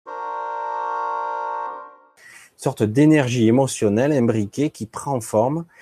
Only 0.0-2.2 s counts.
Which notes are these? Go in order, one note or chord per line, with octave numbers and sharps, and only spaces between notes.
D4 F#4 A#4 C5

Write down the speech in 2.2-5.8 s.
sorte d'énergie émotionnelle imbriquée qui prend forme